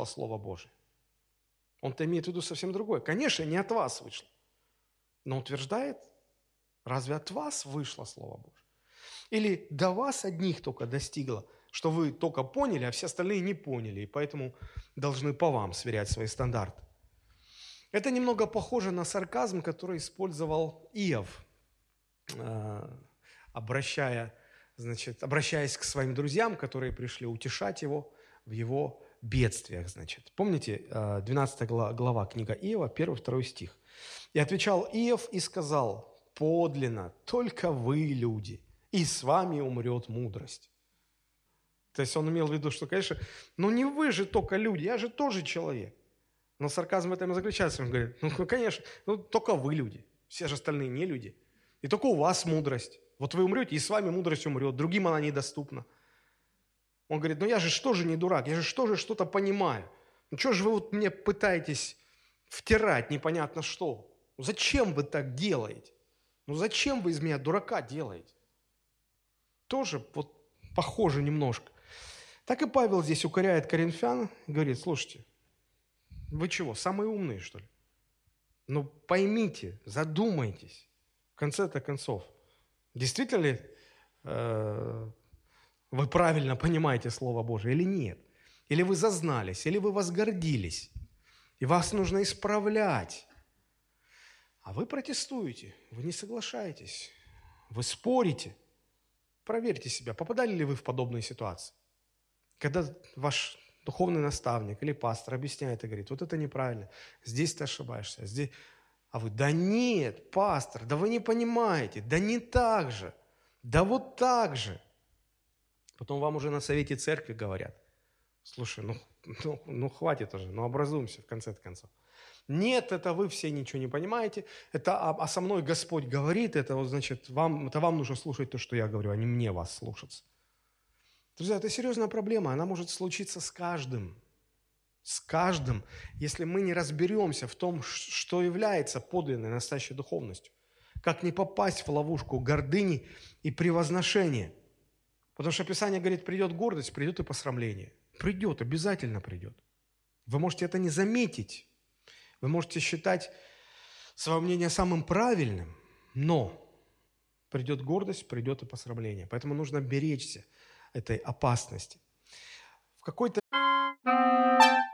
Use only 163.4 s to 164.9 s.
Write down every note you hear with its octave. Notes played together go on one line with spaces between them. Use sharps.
C#4 C6
B3 C4
G5 A5